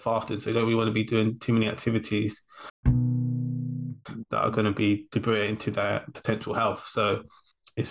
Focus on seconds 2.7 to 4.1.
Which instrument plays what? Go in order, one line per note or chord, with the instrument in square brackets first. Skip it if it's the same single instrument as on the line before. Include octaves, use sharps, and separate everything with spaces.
[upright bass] B2 D#3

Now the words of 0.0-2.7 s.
fasting, so they don't really want to be doing too many activities